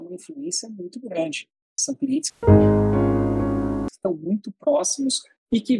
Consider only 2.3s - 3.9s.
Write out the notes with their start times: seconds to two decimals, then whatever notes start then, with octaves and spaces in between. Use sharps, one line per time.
2.43 A#4
2.47 G#1 G#2 G#3 D#4 G#4
2.93 C#4 F4
3.39 C#4